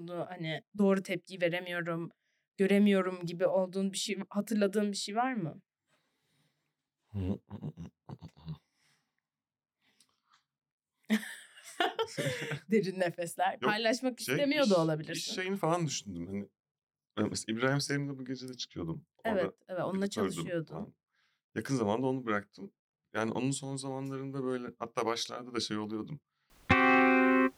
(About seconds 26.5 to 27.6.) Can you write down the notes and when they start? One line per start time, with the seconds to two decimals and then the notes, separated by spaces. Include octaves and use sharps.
26.71 C4 F#4 G4